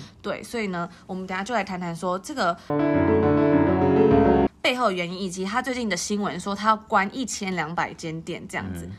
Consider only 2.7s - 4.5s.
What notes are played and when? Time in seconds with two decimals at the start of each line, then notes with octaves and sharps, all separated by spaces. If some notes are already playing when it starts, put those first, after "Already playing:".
Already playing: D3
2.79 E4
2.94 F#2
3.07 A3
3.23 D3
3.37 E4
3.52 F#2
3.67 F#3
3.81 C#3
3.96 A3
4.11 C#2
4.25 F#3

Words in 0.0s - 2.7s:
对，所以呢，我们等下就来谈谈说这个